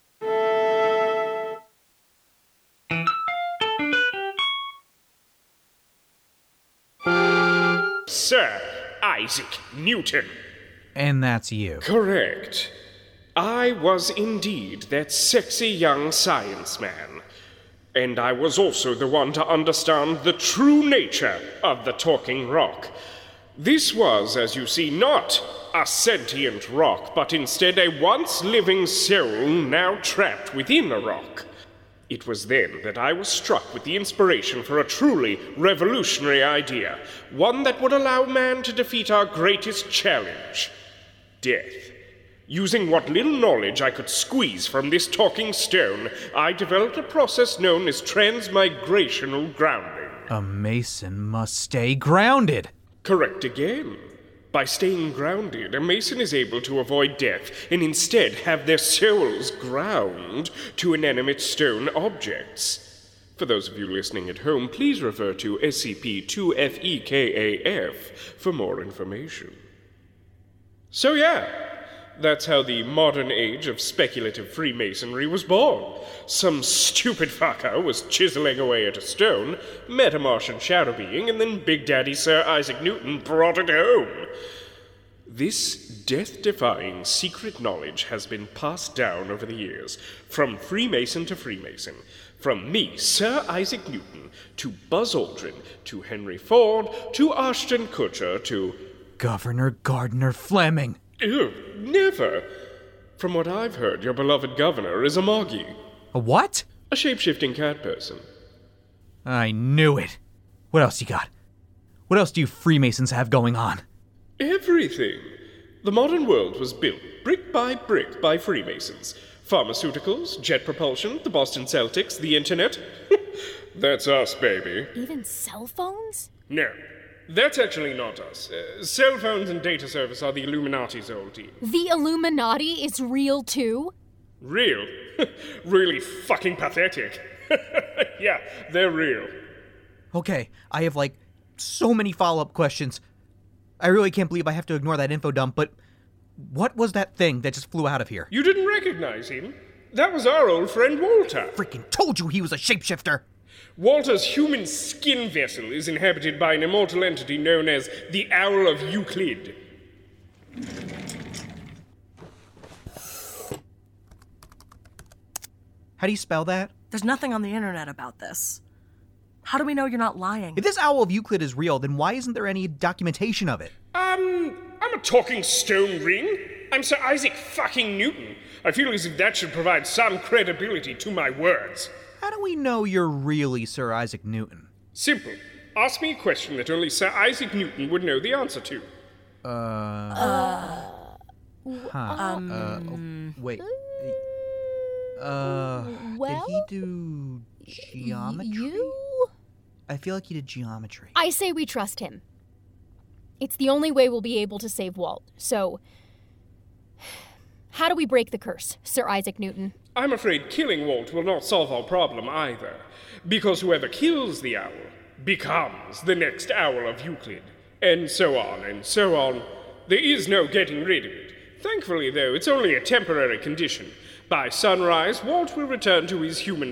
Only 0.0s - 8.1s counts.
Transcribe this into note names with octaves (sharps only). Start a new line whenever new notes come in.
A4 E5
E3
E6
F5
A4
D4
B4
G4
C#6
F3 G4 G#4 D6 F6